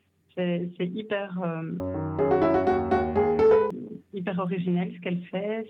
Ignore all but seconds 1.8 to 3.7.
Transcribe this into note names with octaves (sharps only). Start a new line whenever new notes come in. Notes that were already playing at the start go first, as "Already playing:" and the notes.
Already playing: F#2
D#3
F#2 G#4
F#4
F#2 E4
F#4
D#2 F#4
D#2 F#4
D#2 G#4
G#3 A4
B4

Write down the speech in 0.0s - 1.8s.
C'est hyper,